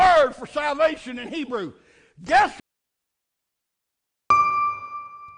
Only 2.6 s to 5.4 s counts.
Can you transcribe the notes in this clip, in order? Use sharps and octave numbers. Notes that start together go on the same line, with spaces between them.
D6